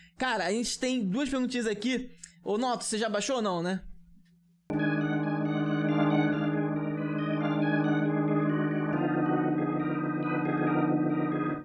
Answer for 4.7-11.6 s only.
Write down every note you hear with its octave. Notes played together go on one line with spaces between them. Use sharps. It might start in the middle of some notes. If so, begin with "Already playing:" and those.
Already playing: D#3 G#3 D4
G#5
F#5
G#5
F#5
F#5
F5
F#5
D#3 G#3 D4 F5
G#4
A#4
B4
D#5
F5
G#5
F#5
G#4
G#4
F#4
F#4
D3 F3 B3 D#4 F4
F#4
G#4
A#4
B4
G#4
G#4
A#4
A#4
G#4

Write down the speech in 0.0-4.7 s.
Cara, a gente tem duas perguntinhas aqui. Ô, Noto, você já baixou ou não, né?